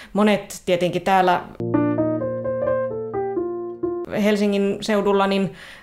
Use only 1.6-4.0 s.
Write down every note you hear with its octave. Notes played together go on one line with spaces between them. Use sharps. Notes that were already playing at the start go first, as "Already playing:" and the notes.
Already playing: A#2 F3
D4
D#4
C5
C5
D5
C5
A4
G4
F4
F4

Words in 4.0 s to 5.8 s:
Helsingin seudulla niin